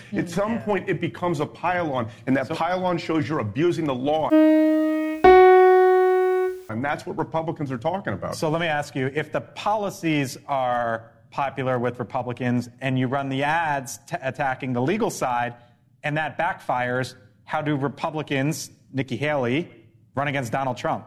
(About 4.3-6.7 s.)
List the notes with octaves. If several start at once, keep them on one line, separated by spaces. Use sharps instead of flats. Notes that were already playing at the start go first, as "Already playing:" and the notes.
Already playing: D#4
F#4